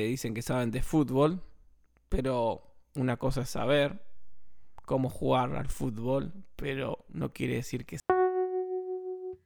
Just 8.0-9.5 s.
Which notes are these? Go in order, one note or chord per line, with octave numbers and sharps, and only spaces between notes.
F#4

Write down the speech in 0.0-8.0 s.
dicen que saben de fútbol, pero una cosa es saber cómo jugar al fútbol, pero no quiere decir que